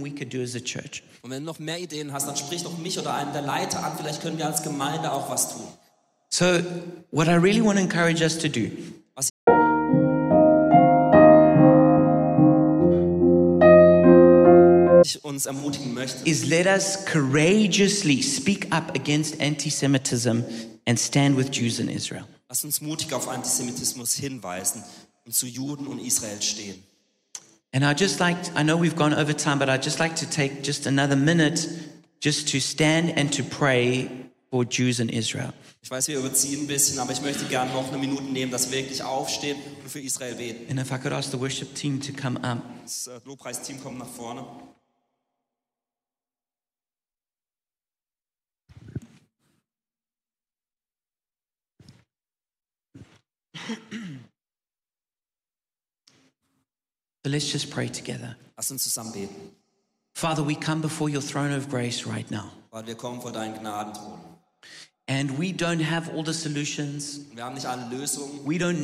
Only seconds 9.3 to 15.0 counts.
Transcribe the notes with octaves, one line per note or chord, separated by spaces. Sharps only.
D#2 A#4
D#3 C4
D#2 D#5
D#3 C4 F5
D#2 D#5
D#3 C4
D#2
D#3 C4
F2
F3 C4
F2 D#5
F3 C4 C5
F2 F4
F3 C5